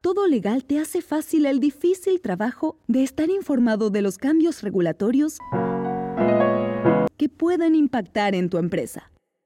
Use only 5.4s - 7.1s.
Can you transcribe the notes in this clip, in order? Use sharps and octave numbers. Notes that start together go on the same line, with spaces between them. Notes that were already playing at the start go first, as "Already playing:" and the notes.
Already playing: B5
C#3 F#3 A#3
F#5
A#2 G#3 B3 E5
D#5
C#5
C#3 E3 G#3 B3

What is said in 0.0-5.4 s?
Todo Legal te hace fácil el difícil trabajo de estar informado de los cambios regulatorios